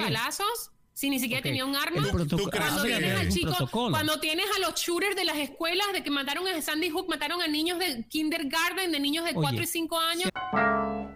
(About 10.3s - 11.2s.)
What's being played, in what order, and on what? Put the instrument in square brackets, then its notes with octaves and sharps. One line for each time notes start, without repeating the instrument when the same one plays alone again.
[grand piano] F#5 C6 F#6
[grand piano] C#2 E5 [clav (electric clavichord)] D3 A#3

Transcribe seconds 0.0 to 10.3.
balazos si ni siquiera tenía un arma. Cuando tienes, al chico, cuando tienes a los shooters de las escuelas de que mataron a Sandy Hook, mataron a niños de kindergarten, de niños de 4 y 5 años, si